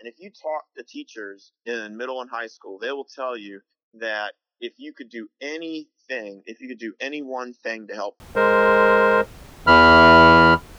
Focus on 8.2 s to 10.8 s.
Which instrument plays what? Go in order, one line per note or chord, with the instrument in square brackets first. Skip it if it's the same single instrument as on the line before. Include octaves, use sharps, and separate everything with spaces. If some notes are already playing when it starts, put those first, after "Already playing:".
[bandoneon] G#3 A#4 C5
E2 E3 B5 F6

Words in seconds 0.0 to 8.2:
And if you talk to teachers in middle and high school, they will tell you that if you could do anything, if you could do any one thing to help